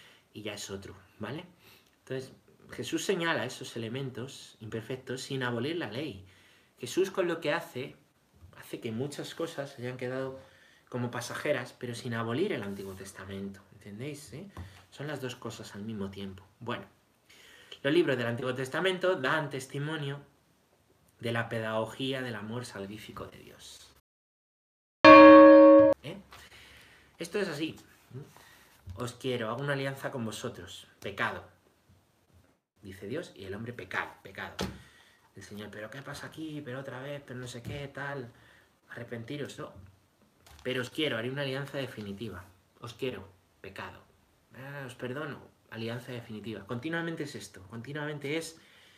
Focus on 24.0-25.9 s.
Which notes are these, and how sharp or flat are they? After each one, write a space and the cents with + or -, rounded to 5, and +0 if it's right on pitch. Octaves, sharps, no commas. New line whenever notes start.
D#4 +0 C#5 +0